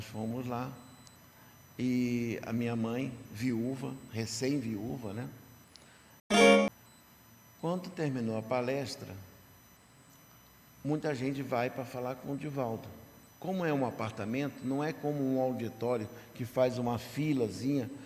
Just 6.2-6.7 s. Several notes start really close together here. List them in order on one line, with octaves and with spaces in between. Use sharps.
G#3 F4 A#4 C#4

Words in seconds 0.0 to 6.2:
fomos lá e a minha mãe, viúva, recém-viúva, né?